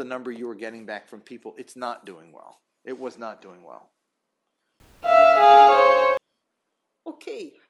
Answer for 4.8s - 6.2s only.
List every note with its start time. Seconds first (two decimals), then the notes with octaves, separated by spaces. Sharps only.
5.04 E5 F5
5.39 G#4 F5
5.70 C5 C#5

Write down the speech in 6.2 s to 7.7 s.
Okay,